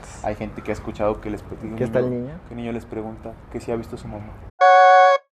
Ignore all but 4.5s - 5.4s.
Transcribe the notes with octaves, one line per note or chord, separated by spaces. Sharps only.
C#5 F#5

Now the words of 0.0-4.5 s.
hay gente que ha escuchado que les que ¿Qué está el niño? Que niño les pregunta que si ha visto a su mamá.